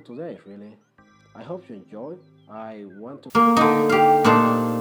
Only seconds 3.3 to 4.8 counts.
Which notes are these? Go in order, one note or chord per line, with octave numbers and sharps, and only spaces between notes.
A#3
D3 D#4
G4 F5
A#2 D4 D#4 C5 A5